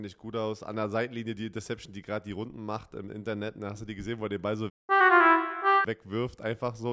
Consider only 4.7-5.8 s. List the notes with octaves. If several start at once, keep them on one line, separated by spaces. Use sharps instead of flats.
G4
F#4
F4
E4
G4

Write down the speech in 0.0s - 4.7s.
nicht gut aus. An der Seitenlinie die Interception, die gerade die Runden macht im Internet, da hast du die gesehen, wo er den Ball so